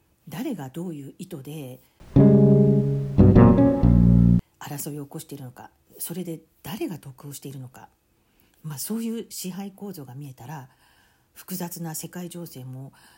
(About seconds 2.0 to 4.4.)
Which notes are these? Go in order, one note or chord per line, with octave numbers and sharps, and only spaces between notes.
C#3 G3 G#3
B1 G2 B2
E1 A#2 F#3 C4
C#4
A#1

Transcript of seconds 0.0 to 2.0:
誰がどういう意図で